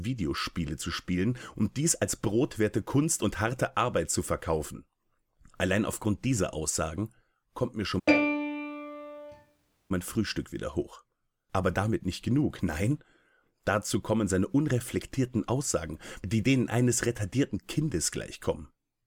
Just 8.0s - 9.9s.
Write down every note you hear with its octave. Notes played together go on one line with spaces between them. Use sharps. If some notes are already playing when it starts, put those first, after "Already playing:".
D4 D7